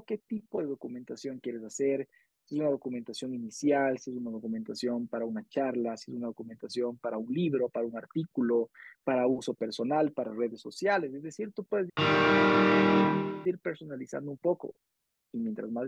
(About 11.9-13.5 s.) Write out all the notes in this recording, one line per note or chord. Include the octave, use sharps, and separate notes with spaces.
D#3 G3